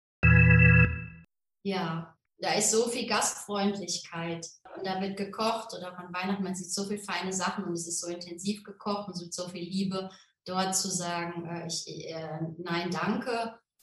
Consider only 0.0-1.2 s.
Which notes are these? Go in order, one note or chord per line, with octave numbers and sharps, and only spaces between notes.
E2 A#2 E3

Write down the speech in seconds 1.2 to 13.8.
ja, da ist so viel Gastfreundlichkeit und da wird gekocht oder auch an Weihnachten, man sieht so viele feine Sachen und es ist so intensiv gekocht und es wird so viel Liebe, dort zu sagen, äh, ich, äh, nein, danke.